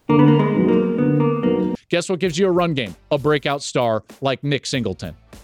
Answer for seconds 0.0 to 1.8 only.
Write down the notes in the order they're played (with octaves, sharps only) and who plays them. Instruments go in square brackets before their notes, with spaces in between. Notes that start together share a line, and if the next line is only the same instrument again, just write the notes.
[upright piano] D3 [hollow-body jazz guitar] A#3
[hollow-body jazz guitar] B3
A#3
G#3
[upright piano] F#3 B3 D#4
[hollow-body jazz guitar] A#3
[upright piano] D3 [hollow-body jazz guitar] B3
[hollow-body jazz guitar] A#3
[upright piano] F#3 B3 D#4 [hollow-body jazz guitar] A#3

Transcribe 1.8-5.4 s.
Guess what gives you a run game? A breakout star like Nick Singleton.